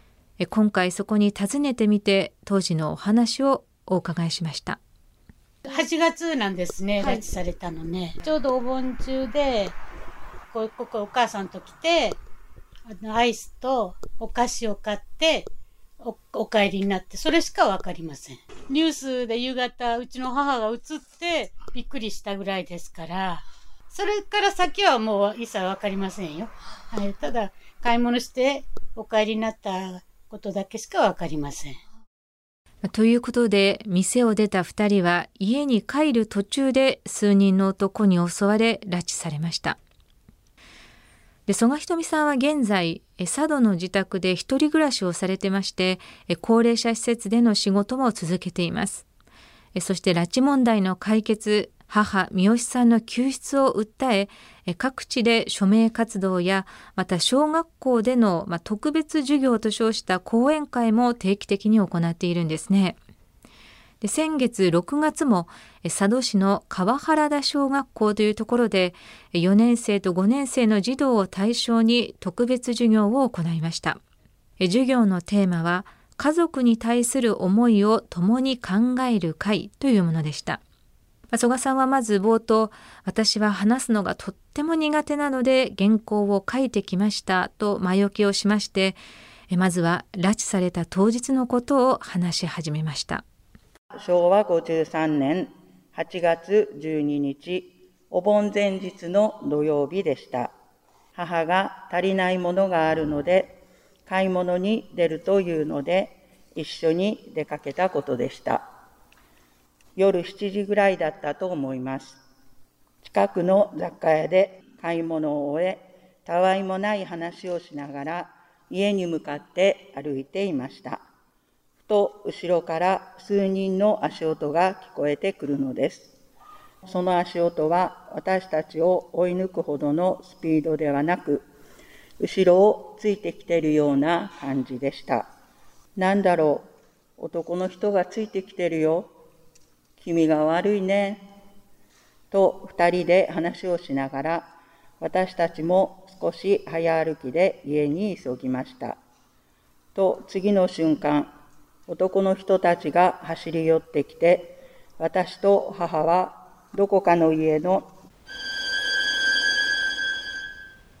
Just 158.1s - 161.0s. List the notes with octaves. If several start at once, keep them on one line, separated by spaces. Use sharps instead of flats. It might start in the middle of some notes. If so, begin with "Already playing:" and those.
G6 G#6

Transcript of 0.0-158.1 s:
今回そこに訪ねてみて当時のお話をお伺いしました 8月なんですね、拉致されたのね。ちょうどお盆中で、こここお母さんと来て、あの、アイスとお菓子を買って、お、お帰りになって、それしかわかりません。ニュースで夕方、うちの母が映って、びっくりしたぐらいですから、それから先はもう一切わかりませんよ。はい。ただ、買い物してお帰りになったことだけしかわかりません。ということで、店を出た2人は家に帰る途中で数人の男に襲われ拉致されました。で、曽我ひとみさんは現在、佐渡の自宅で一人暮らしをされてまして、高齢者施設での仕事も続けています。そして拉致問題の解決、母三好さんの救出を訴え各地で署名活動やまた小学校での、特別授業と称した講演会も定期的に行っているんですね。で先月6月も 佐渡市の川原田小学校というところで 4年生と5年生の児童を対象に特別授業を行いました。授業のテーマは家族に対する思いを共に考える会というものでした。曽我さんはまず冒頭、私は話すのがとっても苦手なので原稿を書いてきましたと前置きをしまして、まずは拉致された当日のことを話し始めました。昭和53年 8月12日、お盆前日の土曜日でした。母が足りないものがあるので、買い物に出るというので、一緒に出かけたことでした。夜7時ぐらいだったと思います。近くの雑貨屋で買い物を終え、たわいもない話をしながら家に向かって歩いていました。ふと後ろから数人の足音が聞こえてくるのです。その足音は私たちを追い抜くほどのスピードではなく、後ろをついてきているような感じでした。なんだろう、男の人がついてきてるよ。君が悪いね。と二人で話をしながら、私たちも少し早歩きで家に急ぎました。と次の瞬間、男の人たちが走り寄ってきて、私と母はどこかの家の